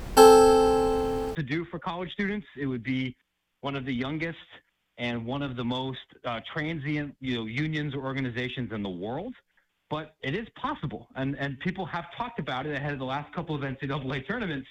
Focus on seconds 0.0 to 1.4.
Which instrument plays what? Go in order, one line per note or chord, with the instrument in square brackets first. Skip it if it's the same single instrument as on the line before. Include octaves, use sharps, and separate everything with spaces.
[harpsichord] C4 A4 C5 G#5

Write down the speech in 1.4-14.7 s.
to do for college students. It would be one of the youngest and one of the most uh, transient, you know, unions or organizations in the world. But it is possible, and and people have talked about it ahead of the last couple of NCAA tournaments.